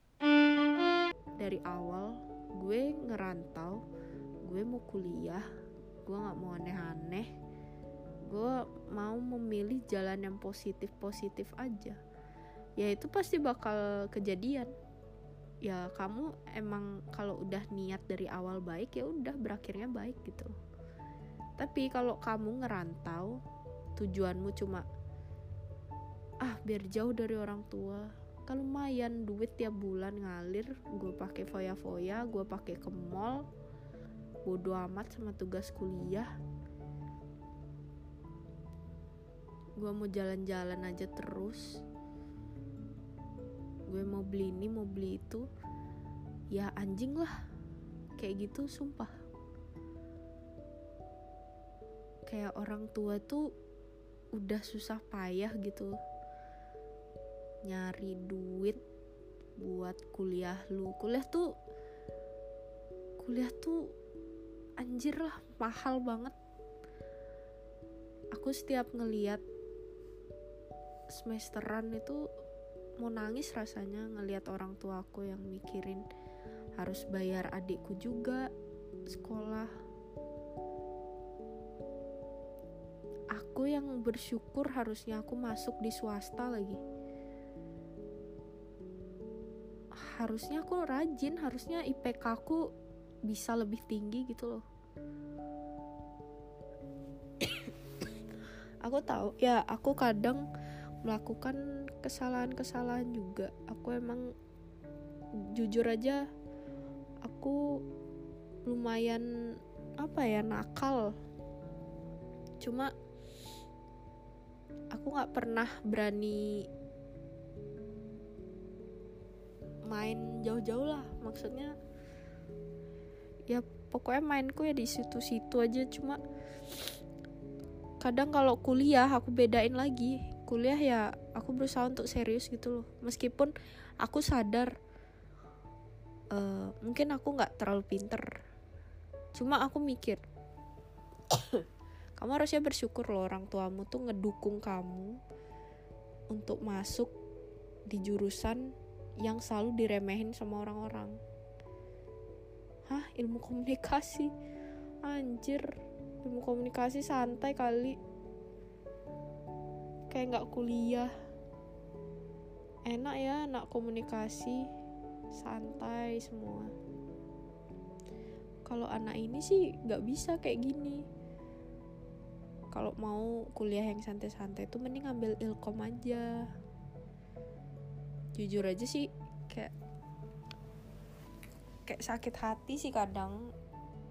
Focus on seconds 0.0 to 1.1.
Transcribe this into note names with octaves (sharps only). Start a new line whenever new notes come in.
D4
F4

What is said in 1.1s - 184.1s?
dari awal gue ngerantau gue mau kuliah gue nggak mau aneh-aneh gue mau memilih jalan yang positif positif aja ya itu pasti bakal kejadian ya kamu emang kalau udah niat dari awal baik ya udah berakhirnya baik gitu tapi kalau kamu ngerantau tujuanmu cuma ah biar jauh dari orang tua. Kalau lumayan duit tiap bulan ngalir. Gue pakai foya-foya gue pakai ke mall. Bodo amat sama tugas kuliah. Gue mau jalan-jalan aja terus gue mau beli ini mau beli itu ya anjing lah. Kayak gitu sumpah. Kayak orang tua tuh udah susah payah gitu nyari duit buat kuliah lu. Kuliah tuh kuliah tuh anjir lah mahal banget. Aku setiap ngeliat semesteran itu mau nangis rasanya ngelihat orang tua aku yang mikirin harus bayar adikku juga sekolah. Aku yang bersyukur harusnya aku masuk di swasta lagi. Harusnya aku rajin harusnya IPK aku bisa lebih tinggi gitu loh. Aku tahu ya aku kadang melakukan kesalahan-kesalahan juga. Aku emang jujur aja aku lumayan apa ya nakal. Cuma aku nggak pernah berani main jauh-jauh lah. Maksudnya ya pokoknya mainku ya di situ-situ aja. Cuma kadang kalau kuliah aku bedain lagi kuliah ya aku berusaha untuk serius gitu loh. Meskipun aku sadar uh, mungkin aku nggak terlalu pinter. Cuma aku mikir kamu harusnya bersyukur loh orang tuamu tuh ngedukung kamu untuk masuk di jurusan yang selalu diremehin sama orang-orang. Hah ilmu komunikasi? Anjir ilmu komunikasi santai kali kayak nggak kuliah. Enak ya anak komunikasi santai semua. Kalau anak ini sih nggak bisa kayak gini. Kalau mau kuliah yang santai-santai tuh mending ambil ilkom aja. Jujur aja sih kayak kayak sakit hati sih kadang